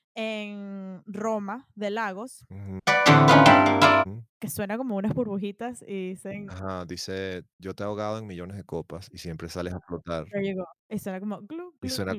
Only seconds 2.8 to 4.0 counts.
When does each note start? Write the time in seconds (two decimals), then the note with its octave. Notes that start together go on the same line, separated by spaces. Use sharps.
2.87 B4 D5 F#5
3.06 A2 D3 E3 B3 C4 G4
3.28 C#4 D#4 F4 B4
3.46 G2 G3 E4 G5 C6
3.66 A#3
3.82 E4 F4 A#4 D5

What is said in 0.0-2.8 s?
en Roma de Lagos,